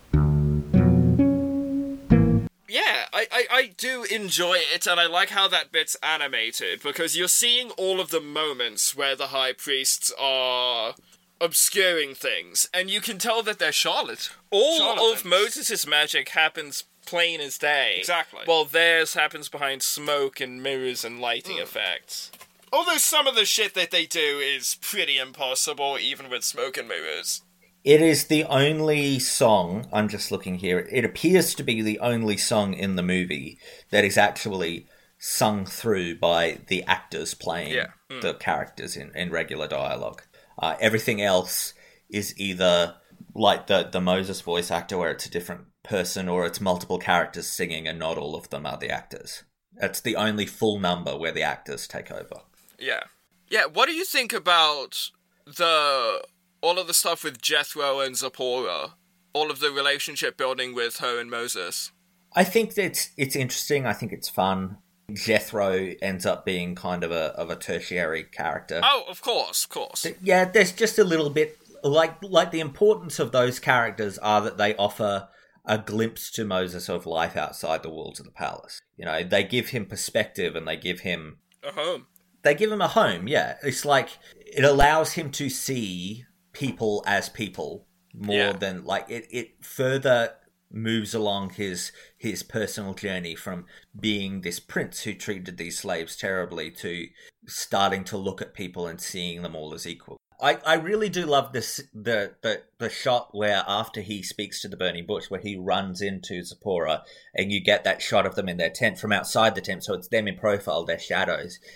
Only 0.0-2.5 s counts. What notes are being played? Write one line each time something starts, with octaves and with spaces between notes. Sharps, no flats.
D2
F2 B2 F#3
C#4
G#1 A2 E3 A#3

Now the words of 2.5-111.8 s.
yeah, I, I, I do enjoy it, and I like how that bit's animated because you're seeing all of the moments where the high priests are obscuring things, and you can tell that they're charlotte. All charlatans. of Moses' magic happens plain as day. Exactly. While theirs happens behind smoke and mirrors and lighting Hmm. effects. Although some of the shit that they do is pretty impossible, even with smoke and mirrors. It is the only song, I'm just looking here, it appears to be the only song in the movie that is actually sung through by the actors playing Yeah. Mm. the characters in, in regular dialogue. Uh, everything else is either like the, the Moses voice actor, where it's a different person, or it's multiple characters singing and not all of them are the actors. It's the only full number where the actors take over. Yeah. Yeah, what do you think about the all of the stuff with Jethro and Zipporah? All of the relationship building with her and Moses? I think that it's it's interesting. I think it's fun. Jethro ends up being kind of a of a tertiary character. Oh, of course, of course. Yeah, there's just a little bit like like the importance of those characters are that they offer a glimpse to Moses of life outside the walls of the palace. You know, they give him perspective and they give him A home. They give him a home. Yeah, it's like it allows him to see people as people more Yeah. than like it. It further moves along his his personal journey from being this prince who treated these slaves terribly to starting to look at people and seeing them all as equal. I, I really do love this the, the the shot where after he speaks to the burning bush where he runs into Zipporah and you get that shot of them in their tent from outside the tent. So it's them in profile their shadows.